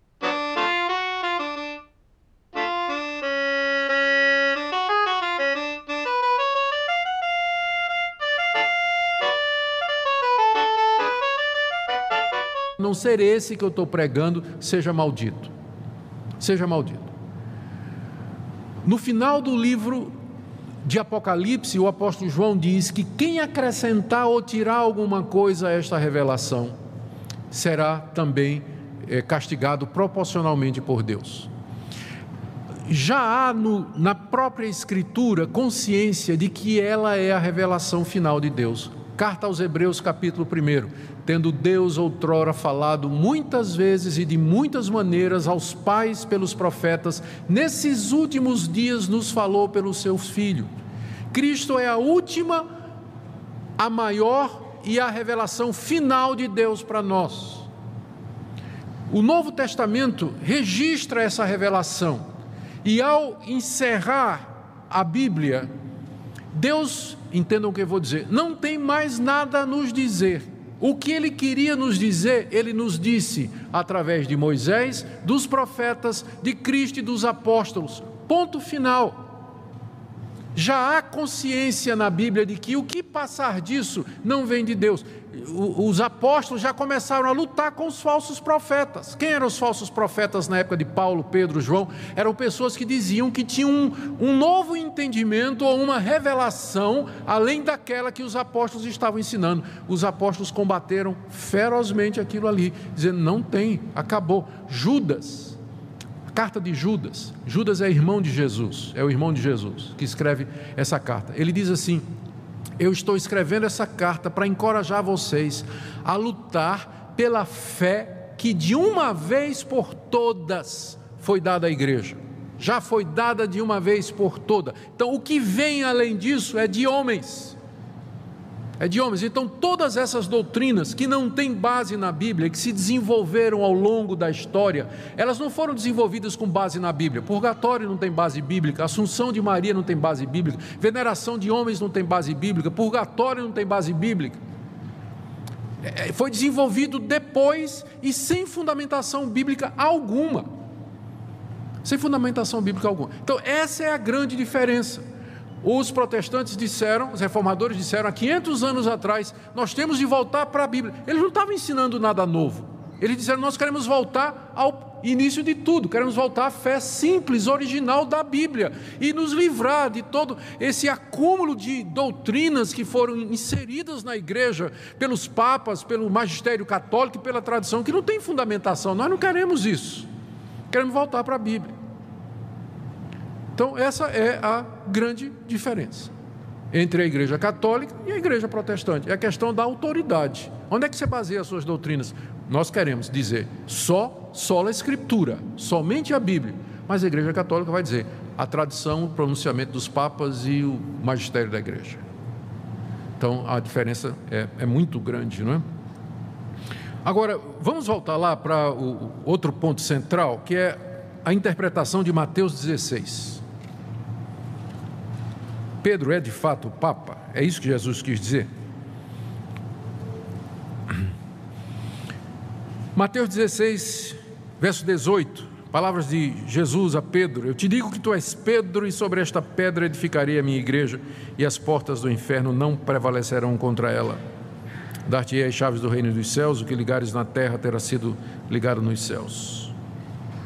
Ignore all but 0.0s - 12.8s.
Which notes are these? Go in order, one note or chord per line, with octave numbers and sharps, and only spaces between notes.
F#3 B3 D4
A3 D4 F4
F#4
F4
D4
D4
A3 D4 F4
D4
C#4
C#4
D4
F#4
G#4
F#4
F4
C#4
D4
D4
B4
B4
C#5
C#5
D5
F5
F#5
F5
F5
D5
F5
A4 D5 F5
F#4 B4 D5
F5
D5
C#5
B4
A4
D4 F#4 A4
A4
D4 G#4 B4
C#5
D5
D5
F5
B4 D5 F#5
A4 D5 F5
F#4 B4 D5
C#5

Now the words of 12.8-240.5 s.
não ser esse que eu estou pregando, seja maldito. Seja maldito. No final do livro de Apocalipse, o apóstolo João diz que quem acrescentar ou tirar alguma coisa a esta revelação será também é, castigado proporcionalmente por Deus. Já há no, na própria Escritura consciência de que ela é a revelação final de Deus. Carta aos Hebreus, capítulo 1. Tendo Deus outrora falado muitas vezes e de muitas maneiras aos pais pelos profetas, nesses últimos dias nos falou pelo seu Filho. Cristo é a última, a maior e a revelação final de Deus para nós. O Novo Testamento registra essa revelação, e ao encerrar a Bíblia, Deus, entendam o que eu vou dizer, não tem mais nada a nos dizer. O que ele queria nos dizer, ele nos disse através de Moisés, dos profetas, de Cristo e dos apóstolos. Ponto final. Já há consciência na Bíblia de que o que passar disso não vem de Deus os apóstolos já começaram a lutar com os falsos profetas. Quem eram os falsos profetas na época de Paulo, Pedro, João? Eram pessoas que diziam que tinham um, um novo entendimento ou uma revelação além daquela que os apóstolos estavam ensinando. Os apóstolos combateram ferozmente aquilo ali, dizendo: não tem, acabou. Judas, carta de Judas. Judas é irmão de Jesus, é o irmão de Jesus que escreve essa carta. Ele diz assim: eu estou escrevendo essa carta para encorajar vocês a lutar pela fé que de uma vez por todas foi dada à igreja. Já foi dada de uma vez por toda. Então, o que vem além disso é de homens é de homens. Então, todas essas doutrinas que não têm base na Bíblia, que se desenvolveram ao longo da história, elas não foram desenvolvidas com base na Bíblia. Purgatório não tem base bíblica, Assunção de Maria não tem base bíblica, veneração de homens não tem base bíblica, purgatório não tem base bíblica. É, é, foi desenvolvido depois e sem fundamentação bíblica alguma. Sem fundamentação bíblica alguma. Então, essa é a grande diferença. Os protestantes disseram, os reformadores disseram há 500 anos atrás, nós temos de voltar para a Bíblia. Eles não estavam ensinando nada novo. Eles disseram, nós queremos voltar ao início de tudo, queremos voltar à fé simples, original da Bíblia e nos livrar de todo esse acúmulo de doutrinas que foram inseridas na igreja pelos papas, pelo magistério católico e pela tradição, que não tem fundamentação. Nós não queremos isso. Queremos voltar para a Bíblia. Então, essa é a grande diferença entre a igreja católica e a igreja protestante. É a questão da autoridade. Onde é que você baseia as suas doutrinas? Nós queremos dizer só, só a escritura, somente a Bíblia. Mas a igreja católica vai dizer, a tradição, o pronunciamento dos papas e o magistério da igreja. Então a diferença é, é muito grande, não é? Agora, vamos voltar lá para o outro ponto central, que é a interpretação de Mateus 16. Pedro é de fato o Papa? É isso que Jesus quis dizer? Mateus 16, verso 18, palavras de Jesus a Pedro: Eu te digo que tu és Pedro, e sobre esta pedra edificarei a minha igreja, e as portas do inferno não prevalecerão contra ela. Dar-te-ei as chaves do reino dos céus, o que ligares na terra terá sido ligado nos céus,